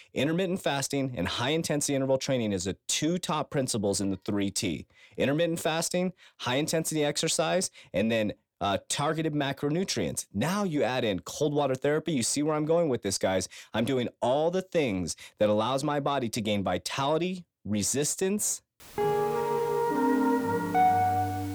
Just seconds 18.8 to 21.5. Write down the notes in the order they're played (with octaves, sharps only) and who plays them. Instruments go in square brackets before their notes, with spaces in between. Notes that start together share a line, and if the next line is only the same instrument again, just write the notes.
[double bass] D3 A#3 [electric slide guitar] G#4
[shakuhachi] A#4
[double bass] A3 C4 [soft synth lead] D4
[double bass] G#2 F3
[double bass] G2 A#3 [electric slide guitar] F#5